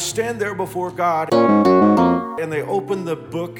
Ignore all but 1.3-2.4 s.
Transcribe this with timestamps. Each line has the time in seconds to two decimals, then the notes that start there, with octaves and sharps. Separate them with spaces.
1.32 A#2 C#4
1.48 G#2
1.64 F#2 F#4
1.81 G#2
1.97 F2 A#3